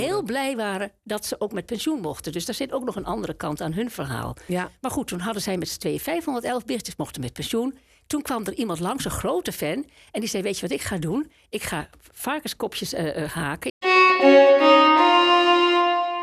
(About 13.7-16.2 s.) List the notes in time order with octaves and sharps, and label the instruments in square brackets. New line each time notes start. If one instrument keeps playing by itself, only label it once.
[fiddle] F#4
C#4
D#4
F4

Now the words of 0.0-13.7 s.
heel blij waren dat ze ook met pensioen mochten. Dus daar zit ook nog een andere kant aan hun verhaal. Ja. Maar goed, toen hadden zij met z'n tweeën 511 biertjes, mochten met pensioen. Toen kwam er iemand langs, een grote fan. En die zei, weet je wat ik ga doen? Ik ga varkenskopjes eh, eh, haken.